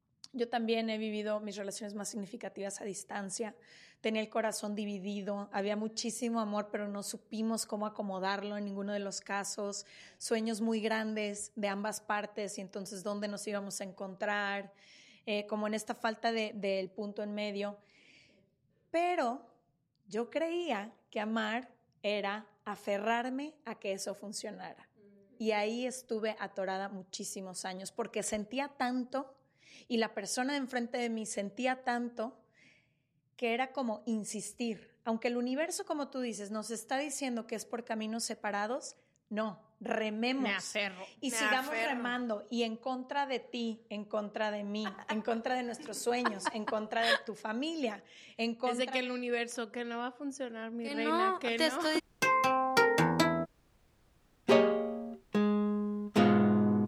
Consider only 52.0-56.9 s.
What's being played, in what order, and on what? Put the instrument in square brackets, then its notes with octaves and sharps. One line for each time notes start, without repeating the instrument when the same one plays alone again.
[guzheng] C5
C4
A#4
E2
E4
[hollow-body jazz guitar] A#3 G4 G#4 C#5 D#5
G#3
G#2 B2 G#3 B3 F4